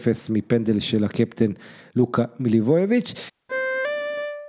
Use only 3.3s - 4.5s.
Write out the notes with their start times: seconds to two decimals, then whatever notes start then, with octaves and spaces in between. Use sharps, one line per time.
3.51 C5
3.85 D5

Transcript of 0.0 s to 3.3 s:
מפנדל של הקפטן לוקה מיליבויביץ'.